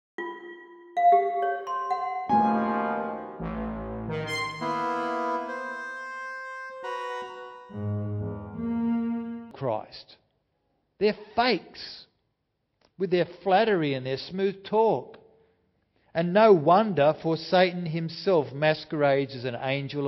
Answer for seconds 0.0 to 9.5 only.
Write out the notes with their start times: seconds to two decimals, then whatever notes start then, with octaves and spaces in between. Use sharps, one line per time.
0.18 F4
0.97 F5
1.12 G4
1.42 C#5
1.67 C6
1.91 F#5
2.29 D#2 B2 F3 A3 C#4 G#5
3.39 A1
4.08 D#3
4.26 C6
4.61 A#3 B3 E4
5.48 C5
6.83 F#4 B4 A#5
7.70 G#2
8.19 E2
8.58 A#3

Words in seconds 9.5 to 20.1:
Christ. They're fakes with their flattery and their smooth talk. And no wonder, for Satan himself masquerades as an angel